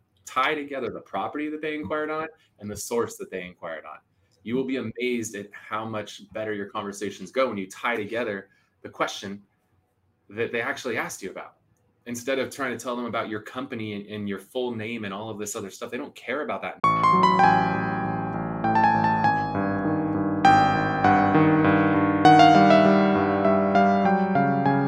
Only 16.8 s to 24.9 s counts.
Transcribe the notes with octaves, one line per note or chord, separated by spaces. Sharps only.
A1 C#6
C6
F#3
B5
G5
A1 G#5
A1
A1
A1
A2 G5
A5
G#5
A1
A5
G#1 G#5
G2
D#3
G2
G#1 G5
G#1
G2 F#5
D#3
G2
G2
D#3 F#5
F5
G3 F5
E5
G3
G2
G3 E5
G3 F5
F#3 G5
C#3 F5
C#3 G#5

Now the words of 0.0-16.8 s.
Tie together the property that they inquired on and the source that they inquired on. You will be amazed at how much better your conversations go when you tie together the question that they actually asked you about instead of trying to tell them about your company and, and, your full name and all of this other stuff they don't care about that.